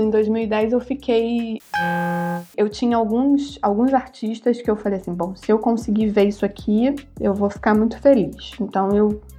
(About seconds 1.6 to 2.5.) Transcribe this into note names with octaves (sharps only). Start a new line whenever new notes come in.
F3 G#5 G6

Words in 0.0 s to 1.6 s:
Em 2010 eu fiquei.